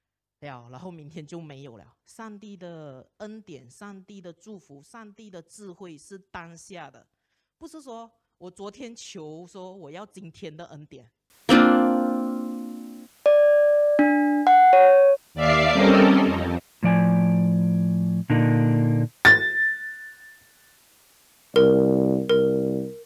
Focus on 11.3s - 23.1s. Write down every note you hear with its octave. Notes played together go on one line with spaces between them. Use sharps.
A#3 C4 D4 F4
D5
D4
F#5
C#5
D#2 D5 E5 F5 D6 C7
G3 C4 C#4 A4 A#4 D#5
F2
A2 F3 D5 G#5
A#2 D3 A#3 D4 D#4
A6
C2 A#4
C2 A#4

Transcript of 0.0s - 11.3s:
了，然后明天就没有了。上帝的恩典、上帝的祝福、上帝的智慧是当下的，不是说我昨天求说我要今天的恩典，